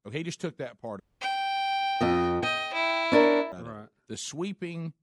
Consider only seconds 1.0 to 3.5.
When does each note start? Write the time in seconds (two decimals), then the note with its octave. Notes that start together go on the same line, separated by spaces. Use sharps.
1.21 G5
2.01 F2 D#5
2.43 D#5 G5
2.74 E4
3.12 C#4 D4 A#4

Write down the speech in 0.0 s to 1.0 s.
Okay, he just took that part